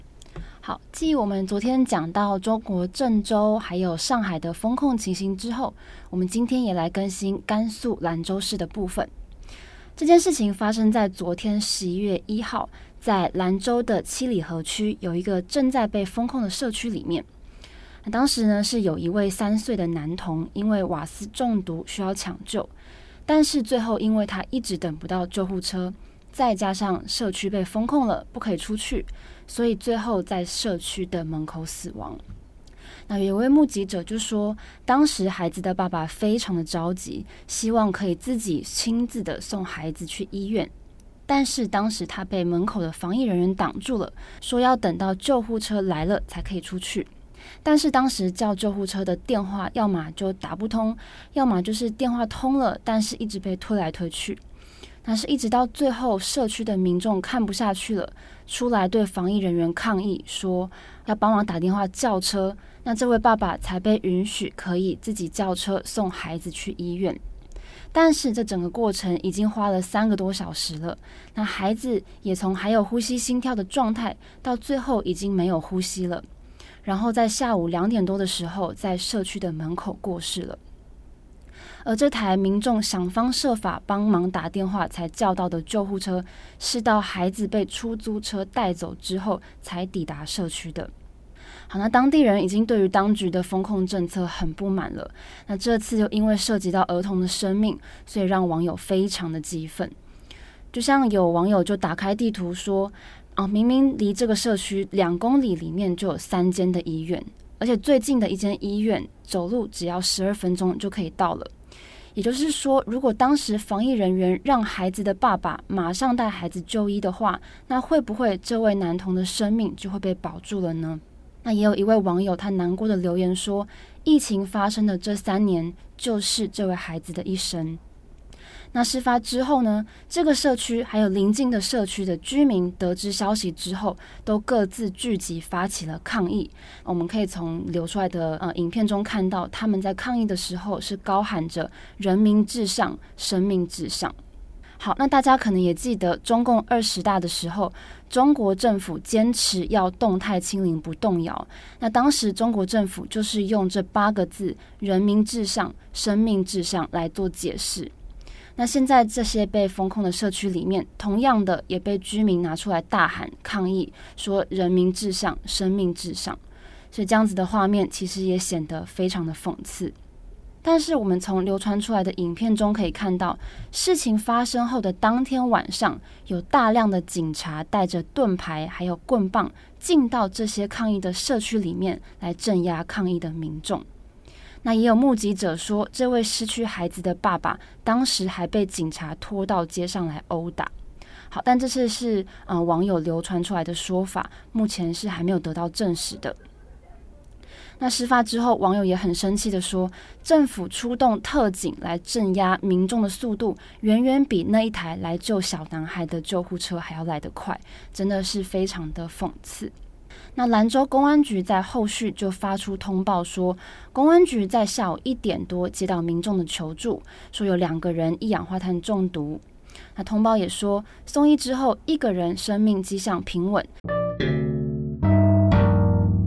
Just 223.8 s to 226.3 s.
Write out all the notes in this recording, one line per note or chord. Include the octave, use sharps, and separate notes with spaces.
A#1 D5
D2 C3
G2 D#4 E5
A#1 D#2 D4 A#4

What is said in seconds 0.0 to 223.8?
好，继我们昨天讲到中国郑州还有上海的风控情形之后，我们今天也来更新甘肃兰州市的部分。这件事情发生在昨天十一月一号，在兰州的七里河区有一个正在被封控的社区里面。当时呢，是有一位三岁的男童因为瓦斯中毒需要抢救，但是最后因为他一直等不到救护车，再加上社区被封控了，不可以出去。所以最后在社区的门口死亡。那有位目击者就说，当时孩子的爸爸非常的着急，希望可以自己亲自的送孩子去医院，但是当时他被门口的防疫人员挡住了，说要等到救护车来了才可以出去。但是当时叫救护车的电话要么就打不通，要么就是电话通了，但是一直被推来推去。那是一直到最后，社区的民众看不下去了，出来对防疫人员抗议，说要帮忙打电话叫车。那这位爸爸才被允许可以自己叫车送孩子去医院。但是这整个过程已经花了三个多小时了。那孩子也从还有呼吸心跳的状态，到最后已经没有呼吸了。然后在下午两点多的时候，在社区的门口过世了。而这台民众想方设法帮忙打电话才叫到的救护车，是到孩子被出租车带走之后才抵达社区的。好，那当地人已经对于当局的风控政策很不满了。那这次又因为涉及到儿童的生命，所以让网友非常的激愤。就像有网友就打开地图说，啊，明明离这个社区两公里里面就有三间的医院，而且最近的一间医院走路只要十二分钟就可以到了。也就是说，如果当时防疫人员让孩子的爸爸马上带孩子就医的话，那会不会这位男童的生命就会被保住了呢？那也有一位网友他难过的留言说：“疫情发生的这三年，就是这位孩子的一生。”那事发之后呢，这个社区还有邻近的社区的居民得知消息之后，都各自聚集发起了抗议。我们可以从流出来的呃影片中看到，他们在抗议的时候是高喊着“人民至上，生命至上”。好，那大家可能也记得中共二十大的时候，中国政府坚持要动态清零不动摇。那当时中国政府就是用这八个字“人民至上，生命至上”来做解释。那现在这些被封控的社区里面，同样的也被居民拿出来大喊抗议，说“人民至上，生命至上”。所以这样子的画面其实也显得非常的讽刺。但是我们从流传出来的影片中可以看到，事情发生后的当天晚上，有大量的警察带着盾牌还有棍棒进到这些抗议的社区里面来镇压抗议的民众。那也有目击者说，这位失去孩子的爸爸当时还被警察拖到街上来殴打。好，但这次是呃网友流传出来的说法，目前是还没有得到证实的。那事发之后，网友也很生气的说，政府出动特警来镇压民众的速度，远远比那一台来救小男孩的救护车还要来得快，真的是非常的讽刺。那兰州公安局在后续就发出通报说，公安局在下午一点多接到民众的求助，说有两个人一氧化碳中毒。那通报也说，送医之后，一个人生命迹象平稳，